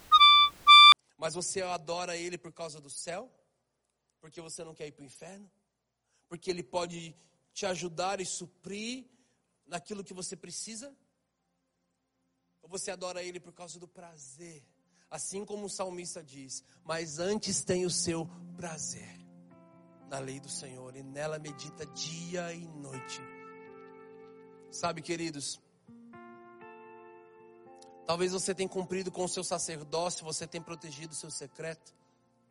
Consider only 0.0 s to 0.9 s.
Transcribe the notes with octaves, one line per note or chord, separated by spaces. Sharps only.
D#6
D6
D6